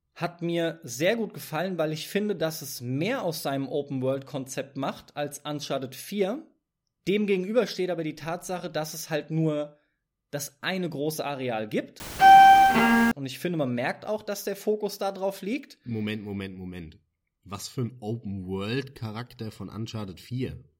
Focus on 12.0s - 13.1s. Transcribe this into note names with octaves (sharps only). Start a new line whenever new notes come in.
G5
A#3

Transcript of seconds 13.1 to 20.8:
Und ich finde, man merkt auch, dass der Fokus da drauf liegt. Moment, Moment, Moment. Was für ein Open-World-Charakter von Uncharted 4?